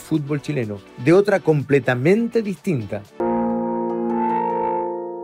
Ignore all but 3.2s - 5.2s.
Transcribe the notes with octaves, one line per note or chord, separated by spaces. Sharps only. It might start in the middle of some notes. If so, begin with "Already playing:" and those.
Already playing: A#2 F3 G#4 A#4
A#3
A#3 G#4
A4
F3 A#4
A4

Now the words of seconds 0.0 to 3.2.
fútbol chileno, de otra completamente distinta.